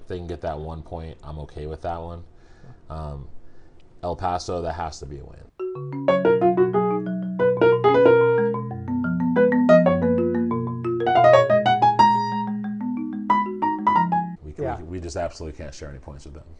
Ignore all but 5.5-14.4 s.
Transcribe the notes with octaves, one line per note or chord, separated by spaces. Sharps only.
F#4
C#3
C#4
F#3 C#5
B2 A#4
F#3 F4
B2 F#4
F#3 G#4
D#4
F#3
F#3
B2 B4
B2 A#4
B2
G#4
C#4
B4
B2 A#4
B2
G#3
B2
F#2
B3
F3
B3
G#3 B4
B3
F3 D#5
F#2 C#5
A#3 B4
F4
A#3
B2
B2
F4
A#4
F#5
B2 F5
D#5
A#2 C#5
G#3 D#5
A#2 F#5
A#2 G#5
G#3 A#5
A#2
G#3
G#3
G#3
B3
D#4
G#3
G#3 B5
F#4
D#4 A#5
G#3
B5
F3 A#5
G#5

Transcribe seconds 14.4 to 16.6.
We, Yeah. we, we just absolutely can't share any points with them.